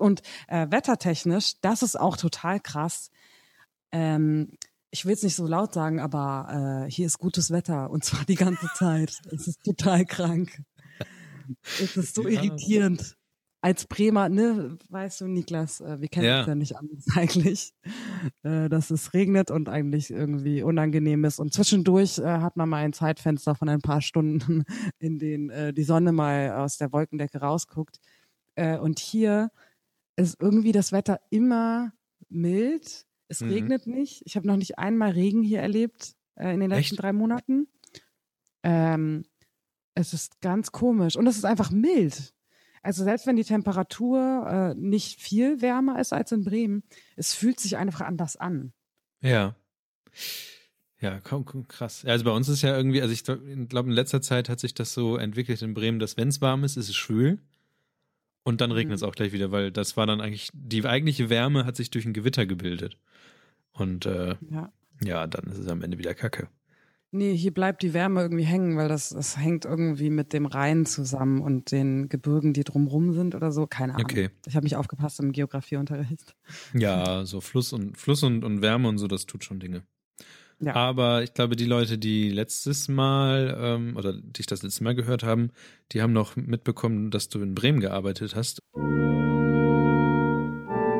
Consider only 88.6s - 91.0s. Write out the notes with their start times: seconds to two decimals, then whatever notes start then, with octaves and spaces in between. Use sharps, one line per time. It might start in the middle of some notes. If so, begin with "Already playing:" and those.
88.77 D2 A#3 A#4
90.68 B1 A#2 G3 A3 G4 A5